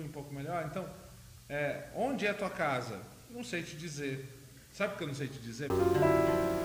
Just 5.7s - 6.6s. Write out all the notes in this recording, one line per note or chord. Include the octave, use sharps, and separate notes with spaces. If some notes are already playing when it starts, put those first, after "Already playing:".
Already playing: F#2 G4
F4
D3
E4
F3